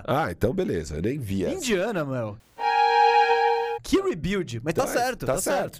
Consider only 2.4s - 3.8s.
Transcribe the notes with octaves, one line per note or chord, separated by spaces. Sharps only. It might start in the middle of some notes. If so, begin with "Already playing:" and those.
A#4 G5 G#5